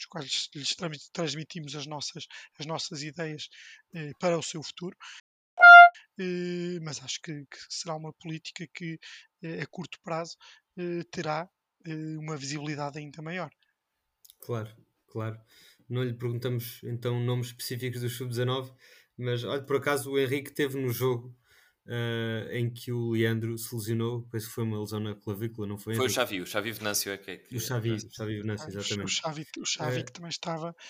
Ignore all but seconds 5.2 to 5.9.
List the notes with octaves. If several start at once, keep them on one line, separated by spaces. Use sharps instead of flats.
F5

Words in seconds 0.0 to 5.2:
quais lhes transmitimos as nossas, as nossas ideias eh, para o seu futuro,